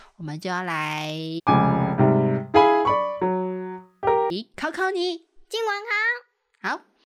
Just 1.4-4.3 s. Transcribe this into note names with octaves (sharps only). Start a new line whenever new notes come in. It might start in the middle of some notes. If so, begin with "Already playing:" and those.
F1 C#2 G#5 D6
G#2 C3 G3
E4 G#4 F5 G#5 B5
D5 B5 C#6
F#3
G4 A#4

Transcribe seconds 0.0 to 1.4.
我们就要来